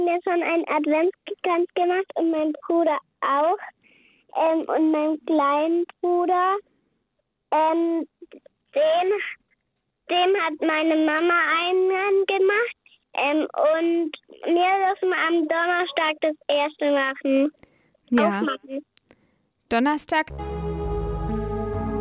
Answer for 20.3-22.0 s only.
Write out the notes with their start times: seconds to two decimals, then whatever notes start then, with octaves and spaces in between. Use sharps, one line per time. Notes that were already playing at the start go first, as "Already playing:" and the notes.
Already playing: C#2
20.39 E3 G#4
20.84 G#1
21.29 A3
21.73 F#2